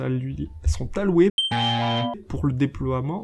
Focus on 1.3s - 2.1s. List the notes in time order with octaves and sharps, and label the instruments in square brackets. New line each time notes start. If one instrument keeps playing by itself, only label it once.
[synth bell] G7
[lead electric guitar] A#2 [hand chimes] G5 G#5
[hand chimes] D5 F5 B5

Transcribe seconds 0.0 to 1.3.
alloués